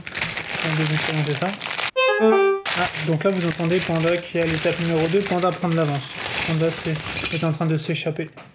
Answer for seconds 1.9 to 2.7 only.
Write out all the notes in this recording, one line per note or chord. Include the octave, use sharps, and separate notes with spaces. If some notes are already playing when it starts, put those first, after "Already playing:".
C5
G#4
A3
G4